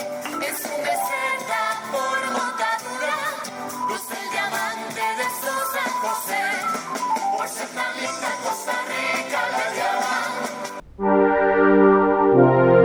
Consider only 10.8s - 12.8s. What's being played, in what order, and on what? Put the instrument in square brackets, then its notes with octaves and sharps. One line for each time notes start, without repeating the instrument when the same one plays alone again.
[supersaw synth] G3 D4 G4 A#4
C3 F3 C4 F4 A#4